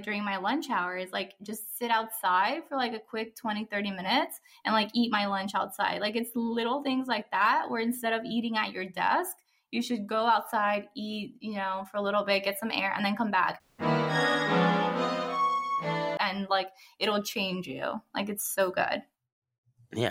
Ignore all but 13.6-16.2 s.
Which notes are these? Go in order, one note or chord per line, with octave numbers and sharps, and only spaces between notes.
D#3 E3 G3 A#3 B3 E4
B3 C#4 D4 G#6 A#6
F3 G#3 B3 C#4 D4
B3 C4 F4 D#5
C#6
E3 A3 D4 E4